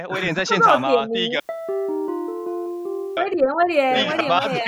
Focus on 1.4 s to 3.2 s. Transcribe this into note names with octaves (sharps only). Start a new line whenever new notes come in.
E5
G4
D#4
F4
A4
F4
F4
G4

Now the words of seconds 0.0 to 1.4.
威廉在现场吗？第一个。